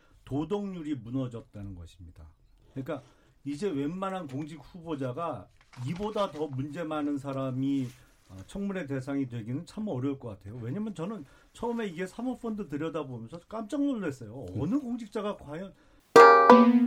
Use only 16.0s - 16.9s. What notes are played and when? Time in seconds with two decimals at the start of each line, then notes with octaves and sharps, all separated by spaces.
16.16 C#3 G4 A#4
16.50 A#3 B3 B4